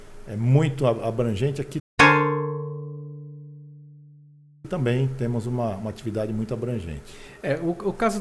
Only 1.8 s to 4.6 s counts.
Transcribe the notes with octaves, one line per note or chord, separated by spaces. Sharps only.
D3 A#4 C5 C#5 G#5 A5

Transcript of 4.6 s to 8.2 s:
também temos uma, uma atividade muito abrangente. É, o, o, caso